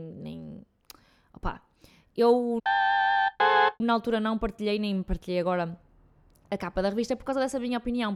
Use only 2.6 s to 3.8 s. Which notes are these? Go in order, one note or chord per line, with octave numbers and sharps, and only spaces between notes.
G5 A5
G#4 A4 C5 F#5 G#5